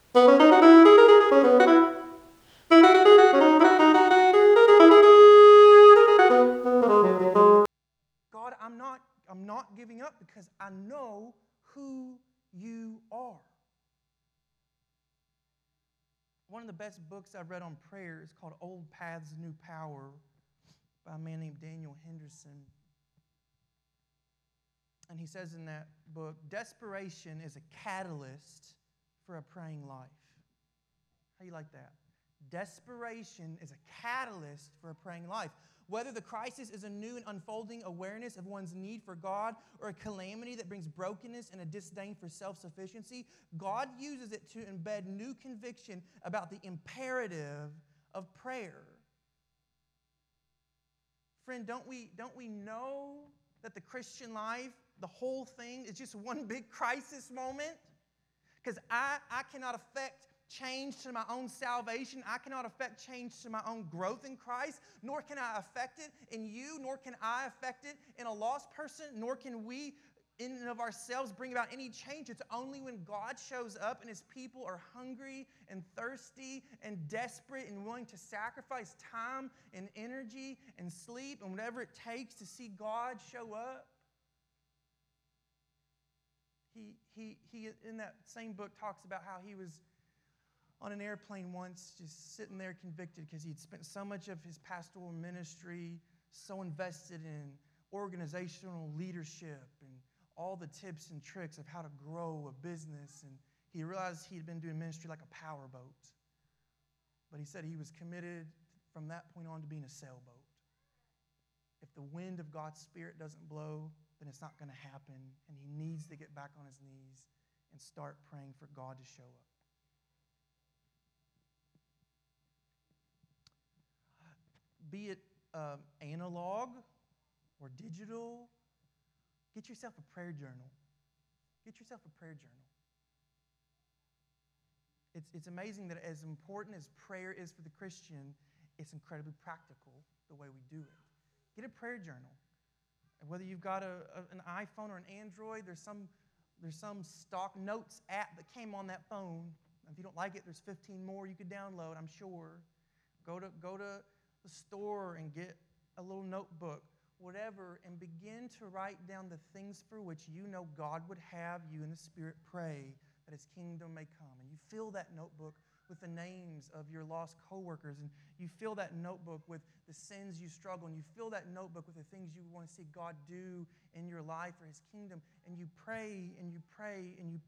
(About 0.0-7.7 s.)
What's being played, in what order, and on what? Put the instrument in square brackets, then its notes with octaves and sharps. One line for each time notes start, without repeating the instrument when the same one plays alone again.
[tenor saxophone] B3
C#4
D#4
F#4
E4
G#4
A#4
G#4
G#4
C#4
B3
F#4
E4
E4
F#4
F#4
G#4
F#4
C#4
D#4
E4
F#4
D#4
F#4
F#4
G#4
A#4
G#4
E4
G#4
G#4
A#4
G#4
F#4
B3
B3
A#3
G#3
F#3
F#3
G#3